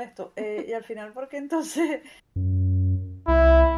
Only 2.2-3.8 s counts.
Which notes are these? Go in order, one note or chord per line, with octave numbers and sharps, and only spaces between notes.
F#2
C2 E4